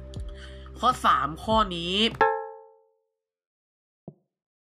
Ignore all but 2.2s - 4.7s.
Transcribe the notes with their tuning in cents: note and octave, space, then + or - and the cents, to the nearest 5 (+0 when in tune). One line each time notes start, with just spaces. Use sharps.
A4 +20 C5 +30 G#5 +0